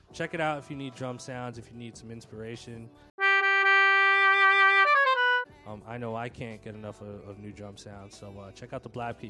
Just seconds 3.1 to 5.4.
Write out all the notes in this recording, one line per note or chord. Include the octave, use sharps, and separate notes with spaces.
G4
G4
G4
D5
C#5
C5
B4